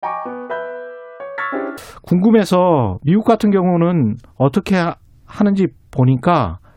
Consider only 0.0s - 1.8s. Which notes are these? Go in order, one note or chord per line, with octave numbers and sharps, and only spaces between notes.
D#5 G5 G#5 A#5 C#6 D6
B3
B4 E5 B5 G6
C#5
C#6 E6 F6 G#6 A6 B6
C#4 D4 E4 G4 G#4 C5